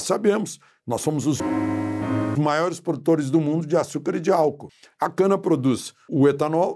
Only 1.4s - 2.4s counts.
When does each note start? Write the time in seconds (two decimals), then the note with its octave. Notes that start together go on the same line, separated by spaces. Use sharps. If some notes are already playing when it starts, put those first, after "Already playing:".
Already playing: G#2 F#3 C4 E4
2.01 A2 G#3 C4 D#4